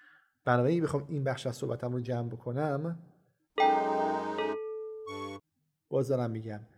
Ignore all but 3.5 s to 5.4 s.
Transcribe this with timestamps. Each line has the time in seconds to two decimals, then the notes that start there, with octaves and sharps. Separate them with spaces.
3.58 F#2 G#3 D#4 A4 G5
4.38 A4
5.07 G2 C#6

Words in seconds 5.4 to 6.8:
باز دارم میگم